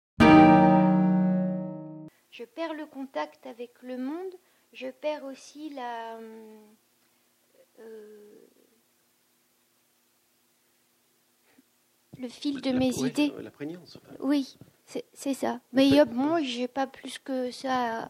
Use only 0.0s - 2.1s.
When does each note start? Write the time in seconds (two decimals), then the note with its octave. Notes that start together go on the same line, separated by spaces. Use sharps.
0.20 D#3 F#3 A#3 E4 G4 A#4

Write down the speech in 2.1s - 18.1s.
je perds le contact avec le monde, je perds aussi la. Euh, le fil de mes idées. La prégnance. Oui, c'est ça. Mais moi, bon, j'ai pas plus que ça